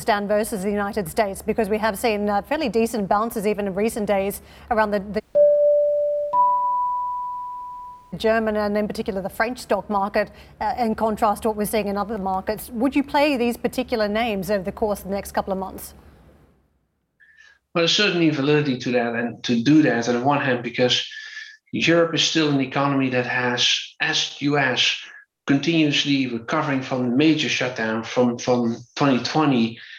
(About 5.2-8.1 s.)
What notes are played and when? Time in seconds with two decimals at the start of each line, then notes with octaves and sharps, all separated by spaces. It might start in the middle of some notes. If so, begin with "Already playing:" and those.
5.35 D5
6.33 B5